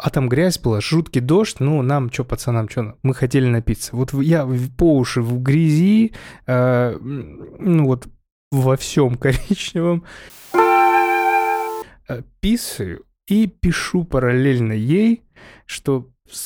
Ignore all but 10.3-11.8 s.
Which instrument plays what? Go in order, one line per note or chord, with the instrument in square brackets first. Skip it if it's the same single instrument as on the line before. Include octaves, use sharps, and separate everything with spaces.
[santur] F4 A4 [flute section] G5